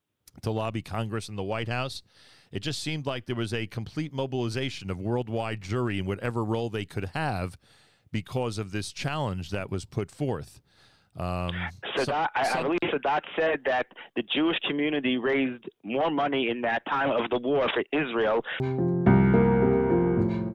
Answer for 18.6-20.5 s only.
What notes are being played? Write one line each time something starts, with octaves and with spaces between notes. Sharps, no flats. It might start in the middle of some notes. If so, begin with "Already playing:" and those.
Already playing: C3
F3
C2
A#3
C3
F3
A2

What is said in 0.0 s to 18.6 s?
to lobby Congress and the White House. It just seemed like there was a complete mobilization of worldwide Jewry in whatever role they could have because of this challenge that was put forth. Um, Sadat, I, I believe Sadat said that the Jewish community raised more money in that time of the war for Israel